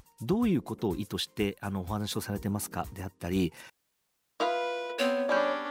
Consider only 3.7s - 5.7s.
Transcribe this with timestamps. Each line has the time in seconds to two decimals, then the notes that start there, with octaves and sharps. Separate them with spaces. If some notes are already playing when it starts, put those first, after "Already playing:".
4.40 E4 F4 B4 F5 D#6 F7
4.99 B3 C4 C#5
5.29 G3 C#4 D4 G#4 D5 B5 G6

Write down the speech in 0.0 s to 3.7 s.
どういうことを意図してあのお話をされてますかであったり